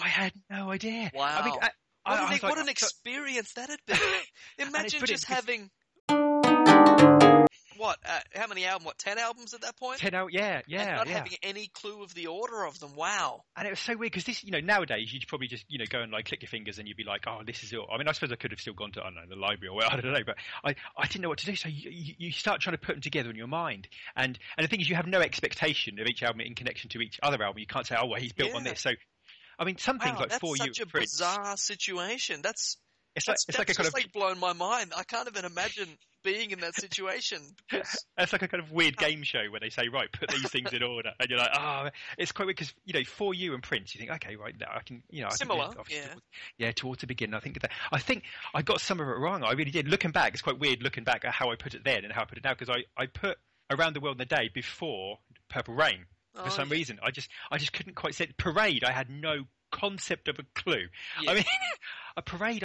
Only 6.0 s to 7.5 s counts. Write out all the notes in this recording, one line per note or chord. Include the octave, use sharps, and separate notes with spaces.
D4
B3 D#4
G#3 D4 G4 A4
F#4
G#2 D3
A#3 B3 G#4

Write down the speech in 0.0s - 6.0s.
I had no idea. Wow. I mean, I, What, I, an, I like, what an experience that'd be! Imagine just having